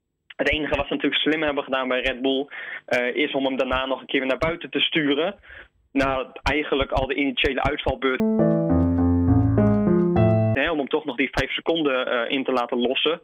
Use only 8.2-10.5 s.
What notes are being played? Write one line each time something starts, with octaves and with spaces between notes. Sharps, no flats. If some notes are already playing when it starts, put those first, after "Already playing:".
Already playing: A3
E3 D5
F2
F2
A1
G#3
F3
A2 E5